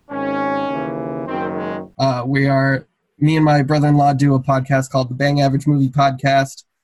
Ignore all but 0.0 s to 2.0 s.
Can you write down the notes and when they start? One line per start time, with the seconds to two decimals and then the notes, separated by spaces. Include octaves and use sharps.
0.10 G#1 G#2 D#3 C#4
0.68 D#2 C#3 E3
1.26 F#1 F#2 D#3 C4
1.56 G#3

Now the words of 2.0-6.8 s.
Uh, we are, me and my brother in law do a podcast called the Bang Average Movie Podcast.